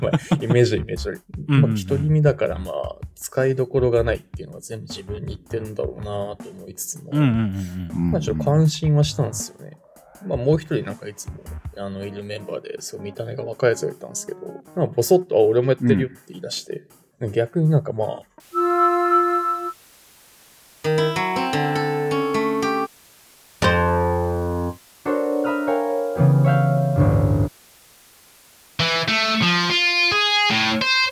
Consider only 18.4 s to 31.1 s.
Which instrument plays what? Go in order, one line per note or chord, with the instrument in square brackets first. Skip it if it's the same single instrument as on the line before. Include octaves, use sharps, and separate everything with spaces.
[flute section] F4 E6
[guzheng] D#3
E4
F#3
C4
D3
A4
C#4
A3
G4
[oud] F2 C5
[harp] D4 F#4 A4 A#4 C5 C#5
E5 A#5 B5 D#6 F6 F#6
A#4 C#5 F5 G5 G#5
C#3 E3 B3 G4 G#4
C#5 E5 F5 G6
A1 D2 G2
[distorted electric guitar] E3
A3
F3
F4
G#4
A2
C5